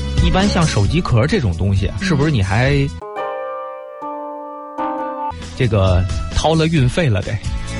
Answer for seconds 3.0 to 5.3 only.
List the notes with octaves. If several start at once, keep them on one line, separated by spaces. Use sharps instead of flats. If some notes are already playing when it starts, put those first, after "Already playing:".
G#3
A#4 C5 D5 G5
D4 D5
C4 D4 D#4
D4 A5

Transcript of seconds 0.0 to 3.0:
一般像手机壳这种东西，啊是不是你还